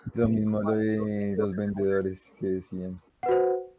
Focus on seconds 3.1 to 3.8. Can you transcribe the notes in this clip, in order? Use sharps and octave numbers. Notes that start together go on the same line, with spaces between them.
F#4 B4 C5 F#5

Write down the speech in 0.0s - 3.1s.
Lo mismo lo de los vendedores que decían.